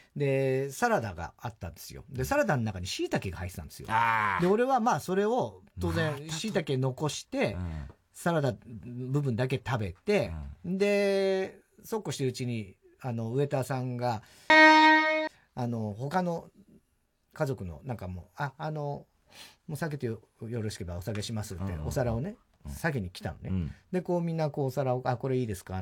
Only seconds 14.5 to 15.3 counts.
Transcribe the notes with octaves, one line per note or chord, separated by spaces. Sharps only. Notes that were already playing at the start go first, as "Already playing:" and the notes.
Already playing: D#4